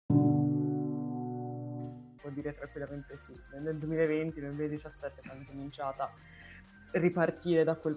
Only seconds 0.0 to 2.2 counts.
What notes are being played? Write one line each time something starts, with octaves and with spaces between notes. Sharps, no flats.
B2 D3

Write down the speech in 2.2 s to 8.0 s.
può dire tranquillamente sì, nel 2020, nel 2017 quando è cominciata ripartire da quel